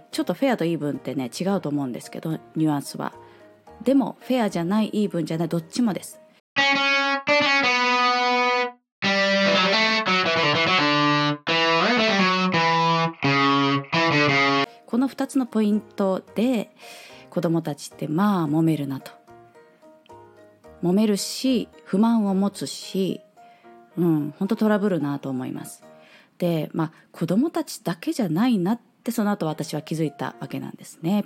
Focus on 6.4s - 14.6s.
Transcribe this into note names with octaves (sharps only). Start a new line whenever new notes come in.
C#4
C#4
D4
D4
C#4
B3
G3
E3
F#3
G3
A3
F#3
E3
E3
D3
E3
F#3
D3
E3
B3
A3
G3
F#3
E3
C#3
E3
D3
C#3